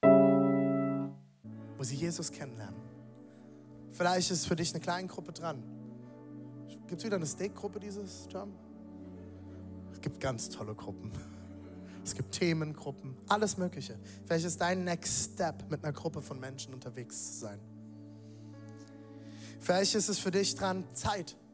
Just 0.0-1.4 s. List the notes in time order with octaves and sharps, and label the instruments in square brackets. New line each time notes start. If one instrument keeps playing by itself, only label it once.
[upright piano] C#3 G3 E5